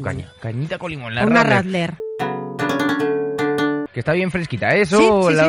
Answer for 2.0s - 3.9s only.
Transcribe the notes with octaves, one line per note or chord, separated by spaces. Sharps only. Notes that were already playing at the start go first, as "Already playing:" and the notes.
Already playing: A4
C#3 F#3 B3
C#3 F#3 B3 D4
C#4
D4
C#4
D3 A3
D3 A3 D4
D4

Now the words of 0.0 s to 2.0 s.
caña. Cañita con limón. La Una Radler, Radler.